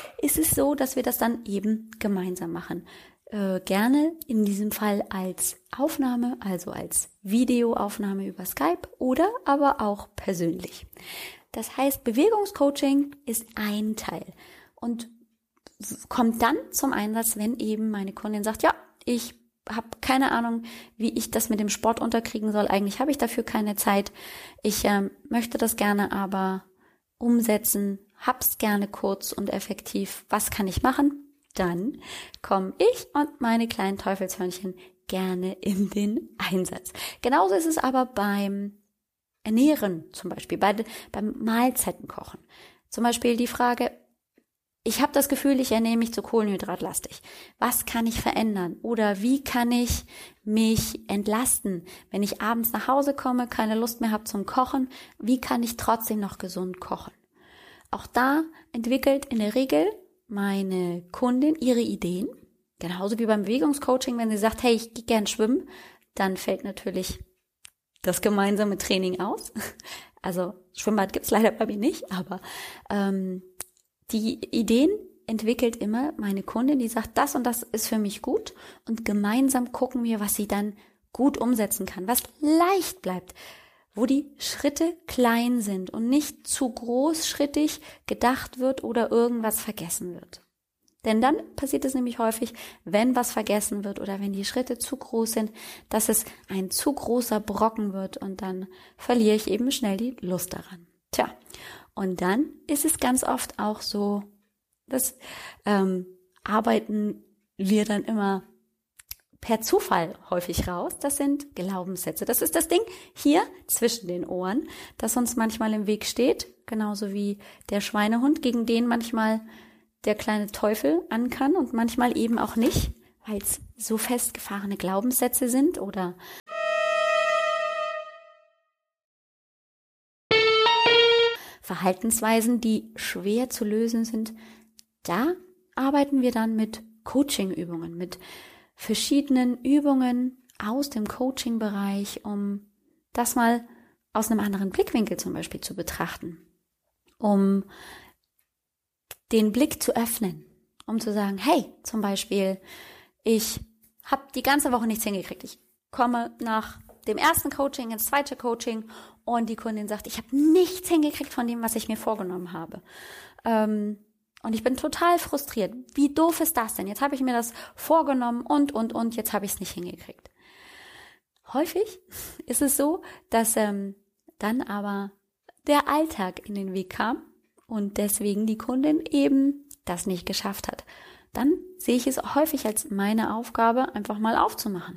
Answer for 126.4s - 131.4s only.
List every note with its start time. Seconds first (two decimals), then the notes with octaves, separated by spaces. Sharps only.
126.52 D#5 E5
130.31 A4
130.66 A#5
130.86 A#4